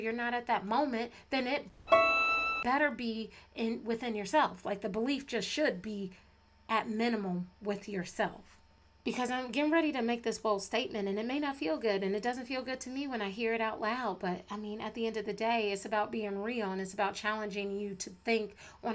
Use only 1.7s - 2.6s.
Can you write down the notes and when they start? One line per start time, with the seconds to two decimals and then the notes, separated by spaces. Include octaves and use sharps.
1.92 E5 C#6 E6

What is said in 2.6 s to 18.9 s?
better be in within yourself. Like the belief just should be at minimum with yourself. Because I'm getting ready to make this bold statement and it may not feel good and it doesn't feel good to me when I hear it out loud. But I mean, at the end of the day, it's about being real and it's about challenging you to think on